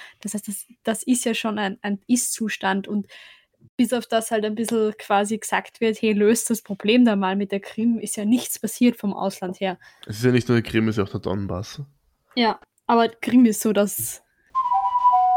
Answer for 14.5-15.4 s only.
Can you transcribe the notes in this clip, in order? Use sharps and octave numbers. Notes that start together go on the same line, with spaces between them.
C6
B5
G5
B5
B5
F#5